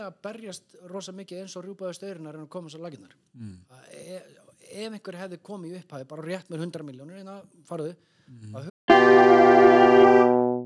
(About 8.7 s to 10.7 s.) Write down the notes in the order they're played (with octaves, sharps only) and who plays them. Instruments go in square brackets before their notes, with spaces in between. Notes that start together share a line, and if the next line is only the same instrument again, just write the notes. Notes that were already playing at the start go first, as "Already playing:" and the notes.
[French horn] B2 [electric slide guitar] F4 [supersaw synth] G4